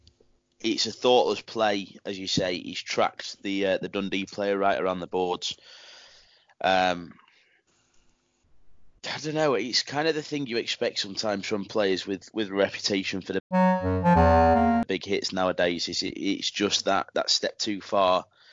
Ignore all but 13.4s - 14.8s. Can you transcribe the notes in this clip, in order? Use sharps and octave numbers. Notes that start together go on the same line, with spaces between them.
F#3
F#2
F3
E2
A#3